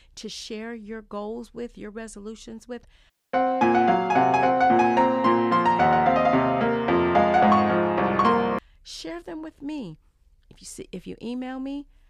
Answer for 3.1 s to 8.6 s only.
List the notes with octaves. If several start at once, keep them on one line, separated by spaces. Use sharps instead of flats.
C4 F#5
A#2 G#5
F#5
F#3 F5
G#5
C3 F#5
G#5
C4 F#5
F#5
A#2
G#5
C4 A#5
A#2 C6
F3 C6
A#5
D#2 F#5
F#5
C4 F5
D#5
F5
C3
A#3
F2
G#3 F5
F#5
G#2
C#6
F3
C2
C#6
A#3 C6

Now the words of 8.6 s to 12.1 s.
share them with me. If you see, if you email me,